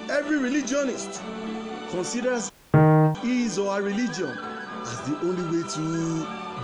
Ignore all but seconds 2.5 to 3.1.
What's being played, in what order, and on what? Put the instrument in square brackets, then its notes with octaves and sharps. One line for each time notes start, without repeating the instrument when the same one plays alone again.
[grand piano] D#3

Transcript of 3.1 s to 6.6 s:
his or her religion as the only way to